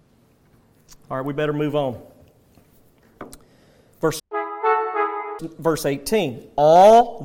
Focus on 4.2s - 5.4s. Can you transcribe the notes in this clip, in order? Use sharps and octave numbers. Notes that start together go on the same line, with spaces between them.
E4 G#4
F#4 A4
E4 G#4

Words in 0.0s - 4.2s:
All right, we better move on. Verse,